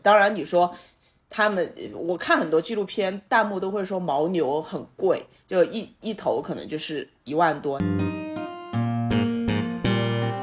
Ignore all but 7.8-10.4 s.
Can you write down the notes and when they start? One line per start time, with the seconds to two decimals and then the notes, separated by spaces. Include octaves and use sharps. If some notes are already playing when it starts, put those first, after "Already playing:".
Already playing: G2 F3
7.99 D#4
8.36 F4
8.73 A#2
9.10 G#2 A#3
9.48 G#2 F3
9.84 A#2 G3
10.22 C4